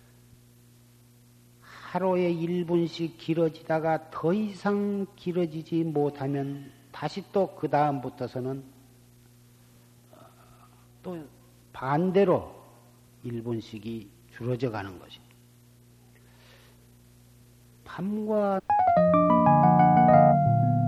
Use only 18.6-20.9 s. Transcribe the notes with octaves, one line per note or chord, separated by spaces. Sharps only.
G#5
F#5
F5
F3 D#5
D4 D6
A#3 B5
D3 G#5
F3 F#5
D4 F#5
A#3 F#5
D#5
D3 F5
F#3
A#2
B3